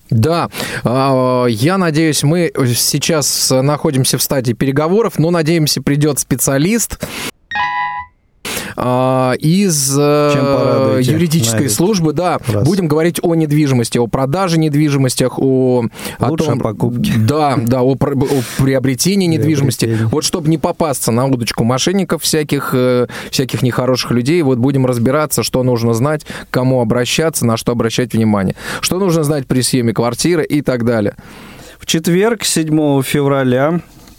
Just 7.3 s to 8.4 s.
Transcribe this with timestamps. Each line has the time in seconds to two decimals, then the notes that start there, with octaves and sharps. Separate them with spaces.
7.51 A#6
7.55 G#5
7.59 B5
7.63 B6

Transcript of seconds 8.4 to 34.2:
из юридической службы. Да, Раз. будем говорить о недвижимости, о продаже недвижимостях, о, о том, покупке. Да, да, о, про- о приобретении недвижимости. Вот чтобы не попасться на удочку мошенников всяких, э, всяких нехороших людей, вот будем разбираться, что нужно знать, к кому обращаться, на что обращать внимание, что нужно знать при съеме квартиры и так далее. В четверг, 7 февраля,